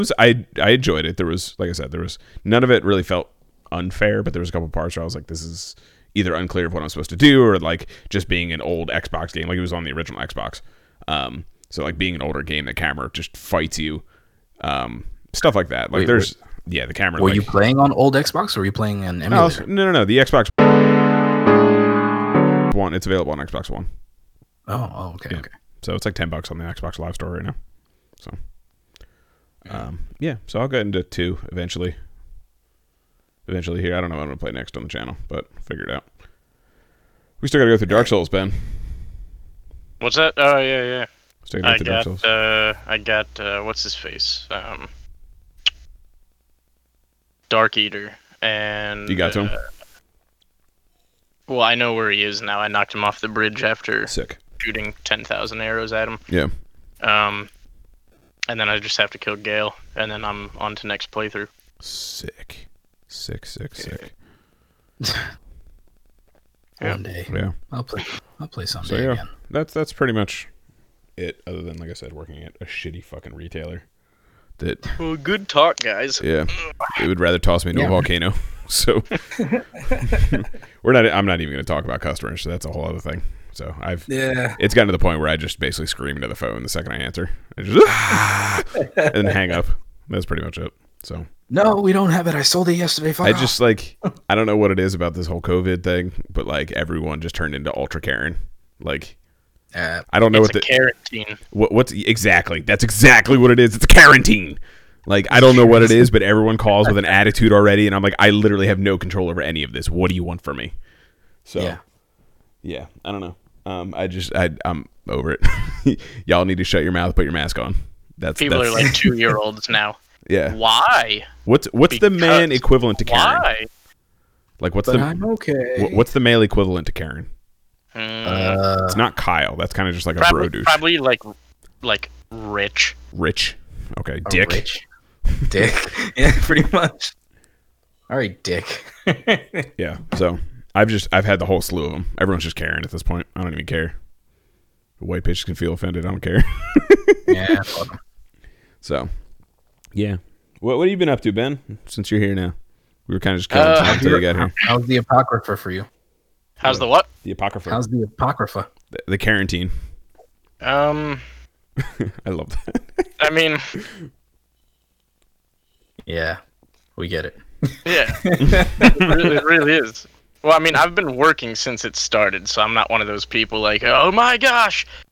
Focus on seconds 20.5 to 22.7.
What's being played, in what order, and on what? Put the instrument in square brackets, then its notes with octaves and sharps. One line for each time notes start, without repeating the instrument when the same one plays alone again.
[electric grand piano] D3 G#3 B3 D4 A4
A2 G#3 D4 G#4
D3 F#3 B3 F#4 C#5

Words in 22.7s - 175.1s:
One, it's available on Xbox One. Oh, oh, okay, Yeah. okay. So it's like ten bucks on the Xbox Live Store right now. So, um, yeah. So I'll get into two eventually. Eventually here, I don't know what I'm gonna play next on the channel, but figure it out. We still gotta go through Dark Souls, Ben. What's that? Oh yeah, yeah. Still gotta I go through Dark got Souls. uh, I got uh, what's his face? Um, Dark Eater, and You got to him? uh, Well, I know where he is now. I knocked him off the bridge after Sick. shooting ten thousand arrows at him. Yeah. Um, and then I just have to kill Gale, and then I'm on to next playthrough. Sick. Sick. Sick. Sick. Yeah. One day, Yeah. I'll play. I'll play someday So yeah, again. that's that's pretty much it. Other than like I said, working at a shitty fucking retailer. That Well, good talk, guys. yeah, it would rather toss me into Yeah. a volcano. So we're not. I'm not even going to talk about customers. So that's a whole other thing. So I've Yeah. it's gotten to the point where I just basically scream into the phone the second I answer, I just, "Ah!" and hang up. That's pretty much it. So No, we don't have it. I sold it yesterday. Fuck I off. just like I don't know what it is about this whole COVID thing, but like everyone just turned into ultra Karen. Like Uh, I don't know It's what a the quarantine. what, what's exactly that's exactly what it is. It's a quarantine. Like I don't know what it is, but everyone calls with an attitude already, and I'm like, I literally have no control over any of this. What do you want from me? So yeah. yeah, I don't know. Um, I just I I'm over it. Y'all need to shut your mouth, put your mask on. That's People that's, are like two year olds now. yeah. Why? What's what's the man equivalent to Karen? Why? Like what's But the I'm okay. what's the male equivalent to Karen? Uh, It's not Kyle. That's kind of just like a bro probably, douche. probably like, like rich. Rich. Okay, a Dick. Rich. Dick. yeah, pretty much. All right, Dick. Yeah. So I've just I've had the whole slew of them. Everyone's just Karen at this point. I don't even care. White bitches can feel offended. I don't care. yeah. fuck 'em. So yeah. What what have you been up to, Ben? Since you're here now, we were kind of just killing Uh, time until you got here. How's the apocrypha for you? How's the what? The apocrypha. How's the apocrypha? the, the quarantine. Um, I love that. I mean, Yeah, we get it. yeah, it, really, it really is. Well, I mean, I've been working since it started, so I'm not one of those people like, oh my gosh,